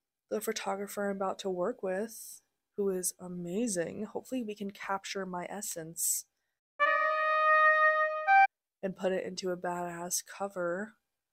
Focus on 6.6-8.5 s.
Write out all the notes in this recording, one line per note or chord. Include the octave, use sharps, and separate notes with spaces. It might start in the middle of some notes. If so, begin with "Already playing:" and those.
D5
D#5
G5